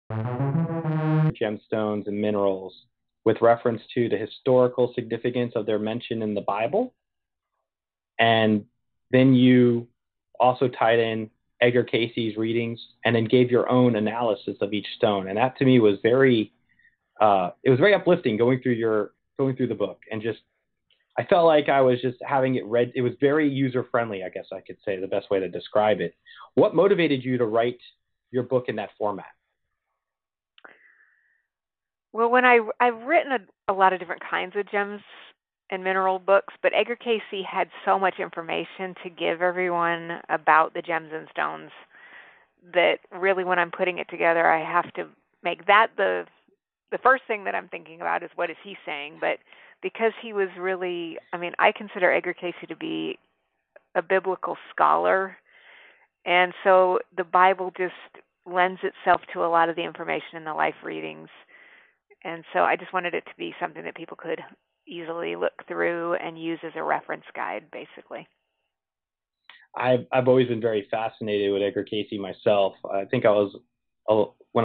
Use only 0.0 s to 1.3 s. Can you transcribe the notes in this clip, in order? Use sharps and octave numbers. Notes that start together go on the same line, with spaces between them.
A2
B2
C#3
E3
E3
D#3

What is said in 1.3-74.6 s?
gemstones and minerals with reference to the historical significance of their mention in the Bible, and then you also tied in Edgar Cayce's readings and then gave your own analysis of each stone. And that to me was very, uh, it was very uplifting going through your going through the book and just I felt like I was just having it read. It was very user friendly, I guess I could say the best way to describe it. What motivated you to write your book in that format? Well, when I I've written a, a lot of different kinds of gems and mineral books, but Edgar Cayce had so much information to give everyone about the gems and stones that really when I'm putting it together, I have to make that the the first thing that I'm thinking about is what is he saying, but because he was really I mean, I consider Edgar Cayce to be a biblical scholar. And so the Bible just lends itself to a lot of the information in the life readings. And so I just wanted it to be something that people could easily look through and use as a reference guide, basically. I've I've always been very fascinated with Edgar Cayce myself. I think I was when